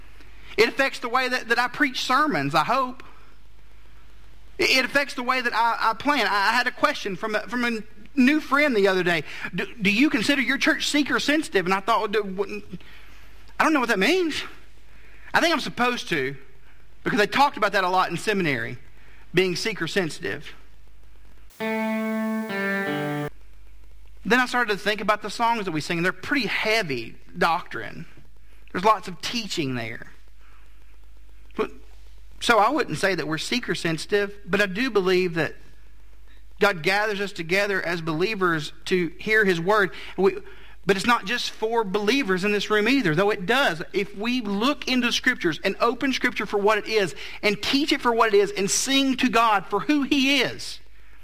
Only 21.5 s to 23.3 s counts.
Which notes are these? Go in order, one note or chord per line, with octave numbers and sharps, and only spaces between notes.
A3
G3
D3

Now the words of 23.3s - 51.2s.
Then I started to think about the songs that we sing, and they're pretty heavy doctrine. There's lots of teaching there. But, so I wouldn't say that we're seeker sensitive, but I do believe that God gathers us together as believers to hear His word. We, but it's not just for believers in this room either, though it does. If we look into scriptures and open scripture for what it is and teach it for what it is and sing to God for who he is,